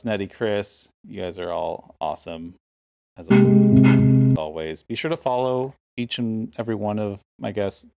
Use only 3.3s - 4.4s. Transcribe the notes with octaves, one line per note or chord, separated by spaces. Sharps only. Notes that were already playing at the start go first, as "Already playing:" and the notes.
Already playing: C3 G#3 A#3 G4
G#3
C3
C3